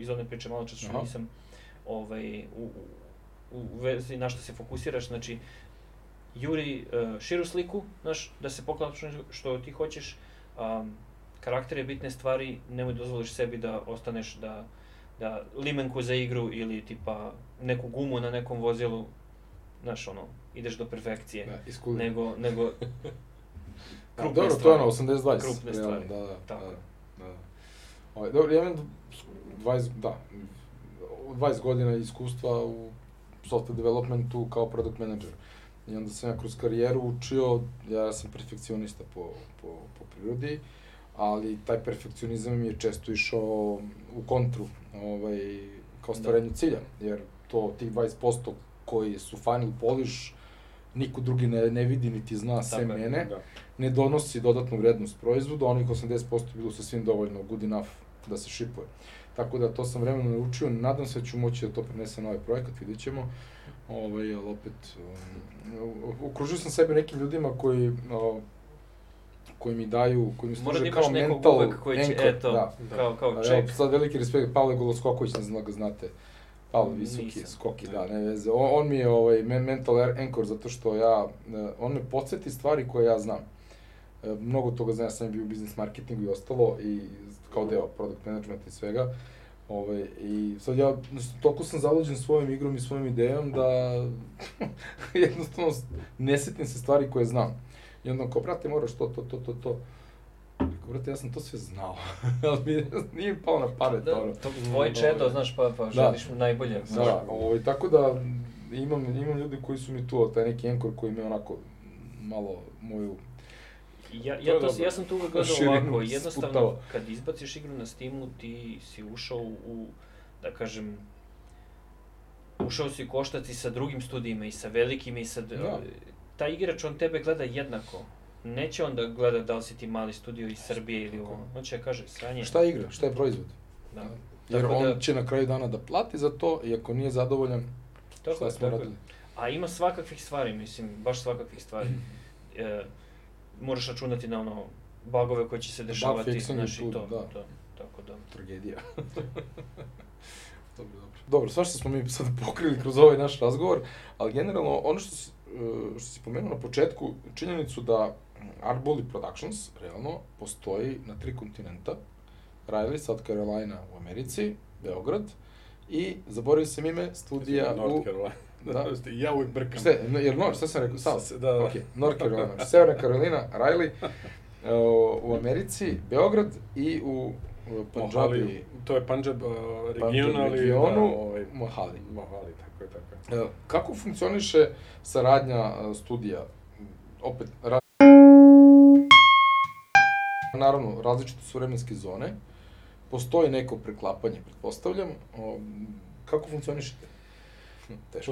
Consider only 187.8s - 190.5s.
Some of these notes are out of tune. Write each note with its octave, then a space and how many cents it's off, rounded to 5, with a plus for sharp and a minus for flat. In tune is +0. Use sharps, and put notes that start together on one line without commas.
C#4 +15
C#6 -40
G5 +25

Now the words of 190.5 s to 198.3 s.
naravno, različite su vremenske zone, postoji neko preklapanje, pretpostavljam. Kako funkcionišete? Teško.